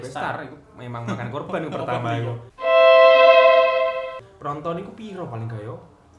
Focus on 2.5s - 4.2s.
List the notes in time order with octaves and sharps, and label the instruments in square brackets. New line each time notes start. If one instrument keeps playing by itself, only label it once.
[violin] C5 E5